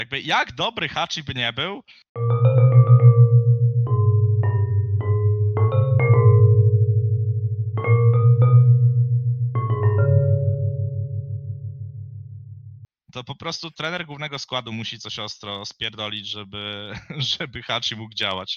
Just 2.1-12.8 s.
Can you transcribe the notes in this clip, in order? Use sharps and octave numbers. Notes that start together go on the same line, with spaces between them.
A#2
B2
C3
B2
A#2
B2
A#2
G#2
G2
G#2
A2
C3
A#2
G#2
A2
A#2
B2
B2
A2
G#2
G2
C#3